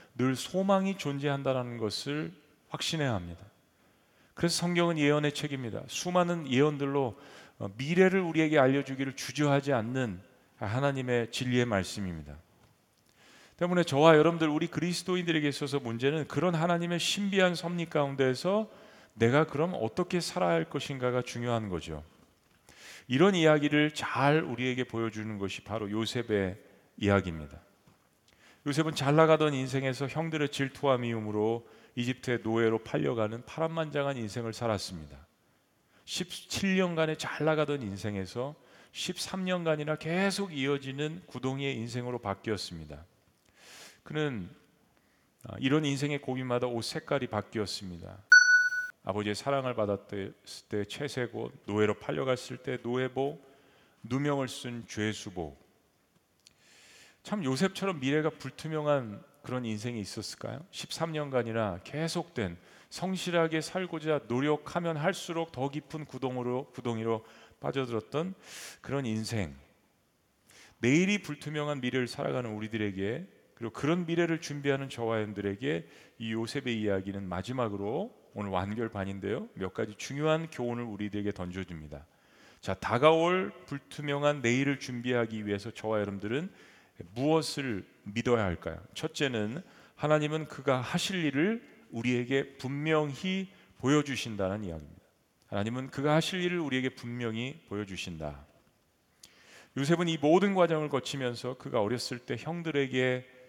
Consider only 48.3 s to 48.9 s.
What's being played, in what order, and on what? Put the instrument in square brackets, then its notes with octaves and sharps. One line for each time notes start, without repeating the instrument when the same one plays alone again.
[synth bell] F#6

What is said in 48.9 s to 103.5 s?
아버지의 사랑을 받았을 때 채색옷, 노예로 팔려갔을 때 노예복, 누명을 쓴 죄수복. 참 요셉처럼 미래가 불투명한 그런 인생이 있었을까요? 13년간이나 계속된 성실하게 살고자 노력하면 할수록 더 깊은 구동으로 구덩이로 빠져들었던 그런 인생. 내일이 불투명한 미래를 살아가는 우리들에게 그리고 그런 미래를 준비하는 저와 여러분들에게 이 요셉의 이야기는 마지막으로 오늘 완결반인데요. 몇 가지 중요한 교훈을 우리들에게 던져줍니다. 자, 다가올 불투명한 내일을 준비하기 위해서 저와 여러분들은 무엇을 믿어야 할까요? 첫째는 하나님은 그가 하실 일을 우리에게 분명히 보여주신다는 이야기입니다. 하나님은 그가 하실 일을 우리에게 분명히 보여주신다. 요셉은 이 모든 과정을 거치면서 그가 어렸을 때 형들에게